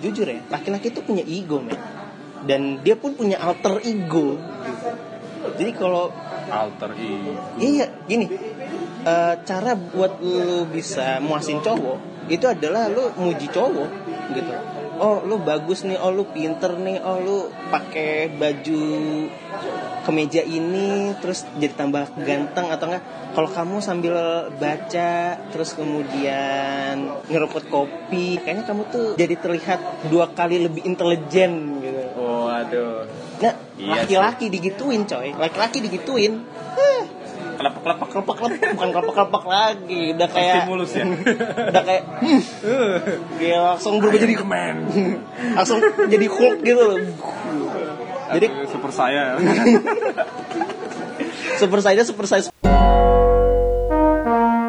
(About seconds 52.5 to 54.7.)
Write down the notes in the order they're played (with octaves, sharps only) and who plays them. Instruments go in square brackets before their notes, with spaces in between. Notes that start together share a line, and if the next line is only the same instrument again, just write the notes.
[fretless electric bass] F#1 [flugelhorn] C#4 [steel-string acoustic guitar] F#4 B4 F5
[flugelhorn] D#4
A#3